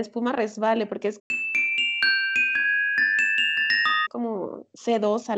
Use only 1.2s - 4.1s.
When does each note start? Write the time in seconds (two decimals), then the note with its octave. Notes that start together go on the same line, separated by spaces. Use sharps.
1.30 E7
1.55 D7
1.78 F7
2.03 G6
2.36 D#7
2.55 G#6
2.98 A6
3.19 E7
3.38 F7
3.57 A6
3.70 A#6
3.85 D#6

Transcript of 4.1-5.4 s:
como sedosa